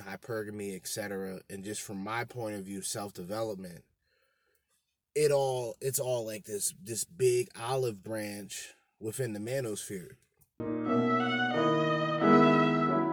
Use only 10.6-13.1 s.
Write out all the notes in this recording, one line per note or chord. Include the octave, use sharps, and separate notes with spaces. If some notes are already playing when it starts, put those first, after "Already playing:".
Already playing: A#2 A#3 D#4
B2 A#3 C#4 E5
F#5
D#3 A#3 E4 D#5
D#3 G#3 B3 E4 E5
F#3 C#4 E4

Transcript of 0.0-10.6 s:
hypergamy, etc., and just from my point of view, self development. It all it's all like this this big olive branch within the manosphere